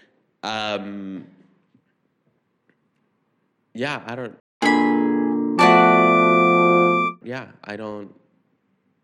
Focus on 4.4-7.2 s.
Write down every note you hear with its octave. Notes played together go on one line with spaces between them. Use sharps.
A#2 D3 G#4 B5
B2 F3 A3 F#4 D5 A5 D6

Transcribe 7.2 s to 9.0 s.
Yeah, I don't.